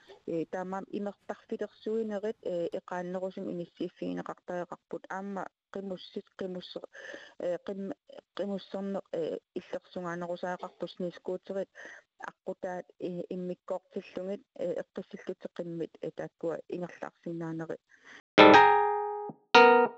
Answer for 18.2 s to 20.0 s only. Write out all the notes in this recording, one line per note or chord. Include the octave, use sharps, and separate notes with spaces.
G#2 G3 A4
G#4 G5 A#5
B3 A#4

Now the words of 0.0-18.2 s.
э таамаам имертарфилерсуинерит э эқааннерусум иниссииффиинеқартариақарпут аама qimmussit qimmusse qim qimmusserne иллерсунгаанерусаақарпус нискуутерит аққутаат иммиккоортиллугит эққиссиллутеқиммит тааккуа ингерлаарсинаанери